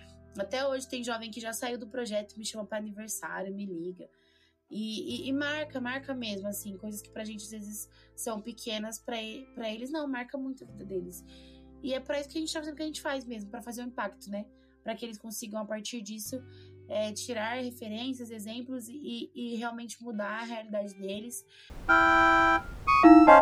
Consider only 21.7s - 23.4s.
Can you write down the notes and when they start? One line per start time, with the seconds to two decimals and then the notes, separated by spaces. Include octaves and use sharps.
21.89 E4 G5 F6
22.87 C#6 D#6
23.03 D#4 E4 F5 E6
23.27 C#4 C5 D#5 F5 G#5 A5